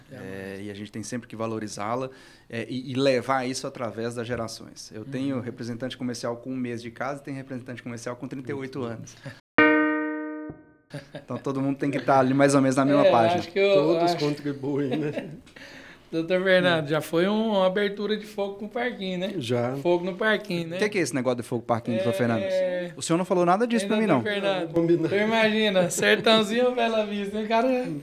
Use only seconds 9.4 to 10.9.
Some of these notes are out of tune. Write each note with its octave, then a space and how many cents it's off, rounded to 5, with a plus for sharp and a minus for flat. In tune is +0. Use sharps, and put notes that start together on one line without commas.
D#4 -35 A#4 +0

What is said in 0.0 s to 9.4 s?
É, e a gente tem sempre que valorizá-la é, e, e, levar isso através das gerações. Eu uhum. tenho representante comercial com um mês de casa e tenho representante comercial com 38 anos.